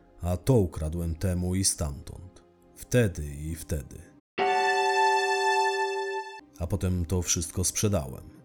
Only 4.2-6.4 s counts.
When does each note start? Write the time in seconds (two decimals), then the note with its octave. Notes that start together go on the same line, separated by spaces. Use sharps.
4.39 G4 C#5 F#5 A5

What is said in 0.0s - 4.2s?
a to ukradłem temu i stamtąd. Wtedy i wtedy.